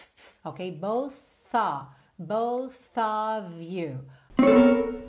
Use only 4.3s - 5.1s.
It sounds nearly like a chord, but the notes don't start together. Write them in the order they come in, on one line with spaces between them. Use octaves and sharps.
C4 C#5 A4 B3 A#4